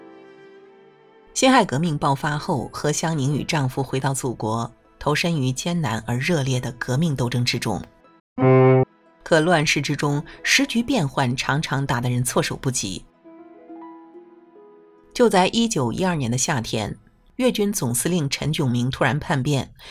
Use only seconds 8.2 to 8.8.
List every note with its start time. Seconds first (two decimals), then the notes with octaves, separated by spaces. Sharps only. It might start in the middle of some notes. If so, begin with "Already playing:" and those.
8.39 C3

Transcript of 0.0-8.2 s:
辛亥革命爆发后，何香凝与丈夫回到祖国，投身于艰难而热烈的革命斗争之中。